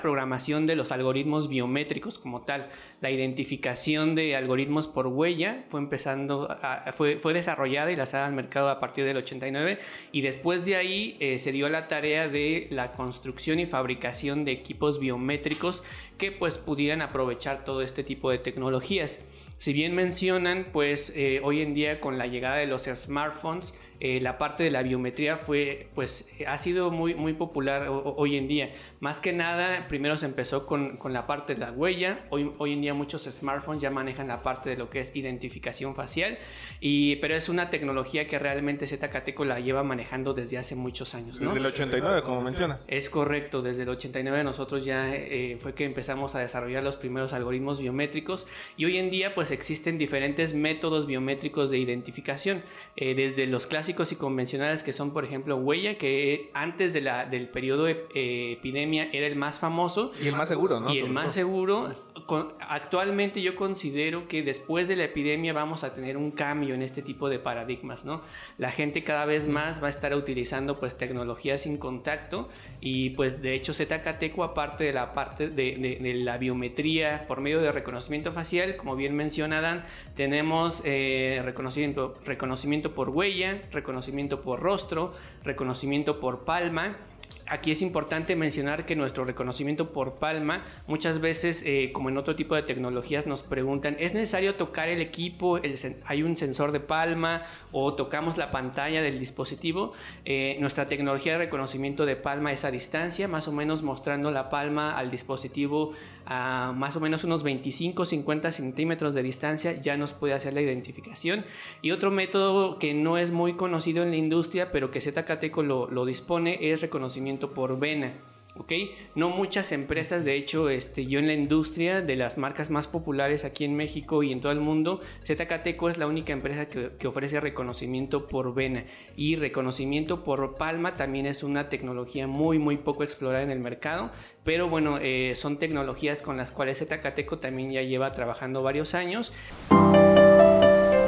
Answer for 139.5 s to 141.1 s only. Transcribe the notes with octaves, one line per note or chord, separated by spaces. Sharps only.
G2 E3 G3 C6
D5
D5
E5
D5
C5